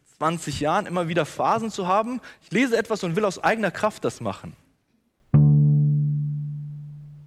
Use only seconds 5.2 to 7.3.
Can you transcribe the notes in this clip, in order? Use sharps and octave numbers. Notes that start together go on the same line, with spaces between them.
D3 A3